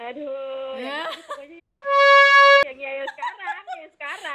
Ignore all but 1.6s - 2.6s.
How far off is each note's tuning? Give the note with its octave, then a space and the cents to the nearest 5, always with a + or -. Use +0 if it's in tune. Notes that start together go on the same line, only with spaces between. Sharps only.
C#5 +10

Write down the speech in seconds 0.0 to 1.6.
aduh Ya. yang pokoknya